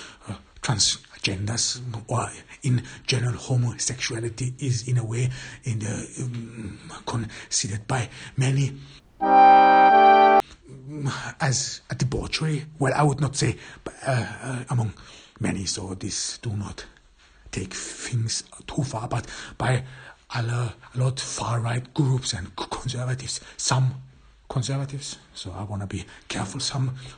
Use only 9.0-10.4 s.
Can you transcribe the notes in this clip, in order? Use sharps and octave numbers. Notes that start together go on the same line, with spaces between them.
G3 C4 D#4 G5
A3 D4 G4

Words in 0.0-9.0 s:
uh, transgenders or in general homosexuality is in a way in the, um, considered by many